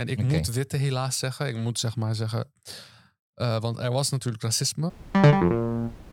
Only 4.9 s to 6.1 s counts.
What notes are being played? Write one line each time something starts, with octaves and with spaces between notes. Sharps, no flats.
G3
D3
G3
F2
A#2